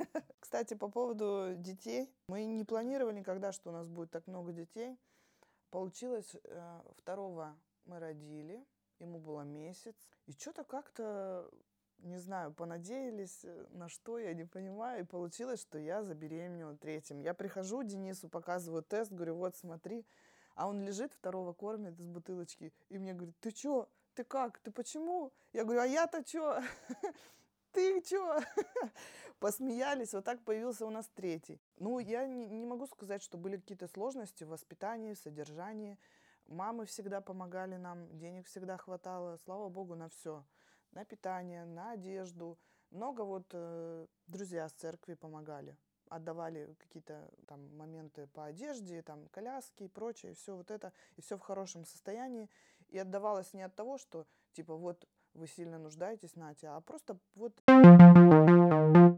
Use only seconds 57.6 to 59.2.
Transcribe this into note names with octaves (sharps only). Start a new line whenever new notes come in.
C4
F3
F3
F3
D#3
F3
D#3
F3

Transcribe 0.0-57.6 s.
Кстати, по поводу детей. Мы не планировали никогда, что у нас будет так много детей. Получилось, э, второго мы родили, ему было месяц. И что-то как-то, не знаю, понадеялись э, на что, я не понимаю. И получилось, что я забеременела третьим. Я прихожу, Денису показываю тест, говорю, вот смотри. А он лежит, второго кормит из бутылочки. И мне говорит, ты чё? Ты как? Ты почему? Я говорю, а я-то чё? ты чё? Посмеялись, вот так появился у нас третий. Ну, я не, не могу сказать, что были какие-то сложности в воспитании, в содержании. Мамы всегда помогали нам, денег всегда хватало, слава богу, на все. На питание, на одежду. Много вот э, друзья с церкви помогали. Отдавали какие-то там моменты по одежде, там коляски и прочее, все вот это, и все в хорошем состоянии. И отдавалось не от того, что типа вот вы сильно нуждаетесь, Натя, а просто вот,